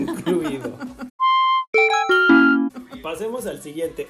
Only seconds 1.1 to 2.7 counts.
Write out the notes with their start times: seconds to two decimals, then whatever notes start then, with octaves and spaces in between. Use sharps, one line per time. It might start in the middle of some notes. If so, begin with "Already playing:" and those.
1.20 C6
1.74 A4 G5 D7
1.90 G5 G#5 E6
2.09 F#4 F6 G7
2.29 A#3 C#4 E4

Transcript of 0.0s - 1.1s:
incluido.